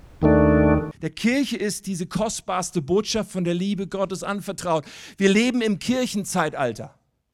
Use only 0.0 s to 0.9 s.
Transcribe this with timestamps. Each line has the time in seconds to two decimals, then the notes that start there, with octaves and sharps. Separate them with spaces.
0.22 D#2 D#3 A3 D4